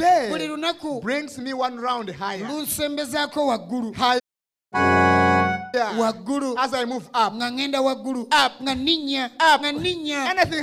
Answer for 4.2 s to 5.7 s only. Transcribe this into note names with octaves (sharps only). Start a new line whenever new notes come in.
F#2 C3 G#3 F#4 F#5 G#5 B5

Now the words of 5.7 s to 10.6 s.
waggulu nga ŋŋenda waggulu nga nninnya nga nninnya